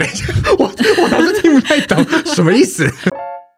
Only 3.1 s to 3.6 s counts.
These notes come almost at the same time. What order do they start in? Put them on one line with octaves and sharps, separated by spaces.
C#5 A5 F5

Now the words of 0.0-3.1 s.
等一下，我我老是听不太懂，什么意思？